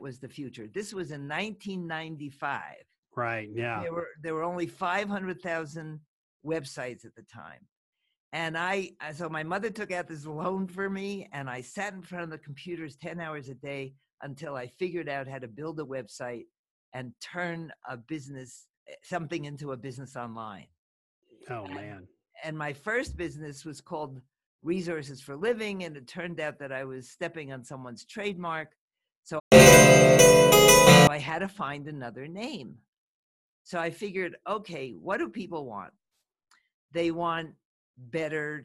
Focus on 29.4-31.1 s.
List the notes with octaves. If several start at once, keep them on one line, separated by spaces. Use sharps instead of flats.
D2 C3 F3
C5
B4
C5
B4
G#4
B4
D3 F3